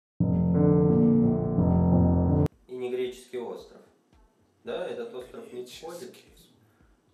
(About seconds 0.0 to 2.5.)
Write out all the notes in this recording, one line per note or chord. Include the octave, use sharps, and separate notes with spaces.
F1
D3
A#2
A#1
F1
F2
D3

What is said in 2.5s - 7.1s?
И не греческий остров. Да, этот остров не входит.